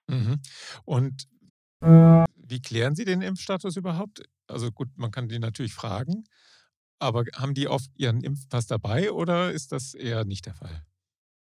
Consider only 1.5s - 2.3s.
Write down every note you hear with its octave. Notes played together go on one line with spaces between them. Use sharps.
E3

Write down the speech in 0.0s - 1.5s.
Mhm. Und